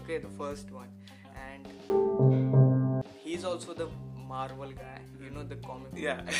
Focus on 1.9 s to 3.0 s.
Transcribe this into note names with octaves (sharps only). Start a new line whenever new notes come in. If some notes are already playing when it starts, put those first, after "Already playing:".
Already playing: A3 G4
C3
C3